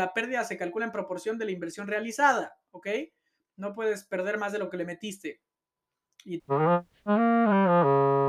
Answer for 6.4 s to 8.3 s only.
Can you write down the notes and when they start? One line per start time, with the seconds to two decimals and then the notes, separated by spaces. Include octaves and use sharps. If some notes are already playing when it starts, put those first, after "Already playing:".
6.50 C#3
6.59 D#3
6.68 F3
7.08 G#3
7.17 A#3
7.46 G#3
7.51 G3
7.68 F3
7.83 C#3